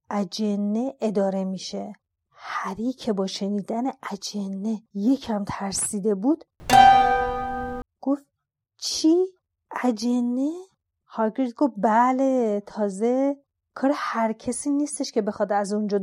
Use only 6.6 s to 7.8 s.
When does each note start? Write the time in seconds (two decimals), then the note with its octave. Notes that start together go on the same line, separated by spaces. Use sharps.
6.70 B3 G5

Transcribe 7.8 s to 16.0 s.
گفت چی؟ اجنه؟ هاگرید گفت بله تازه کار هر کسی نیستش که بخواد از اونجا